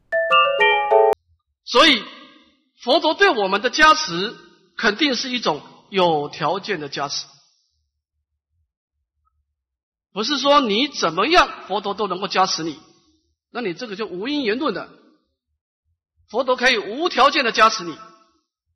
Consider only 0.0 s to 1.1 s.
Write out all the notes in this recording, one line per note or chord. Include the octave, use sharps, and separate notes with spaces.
E5 A6
C5 D6 F6 E7 F7
C#5
G#4 B4 A5 A#6 D7 G7
G#5
G#4 A4 C#5 E5 G5 A5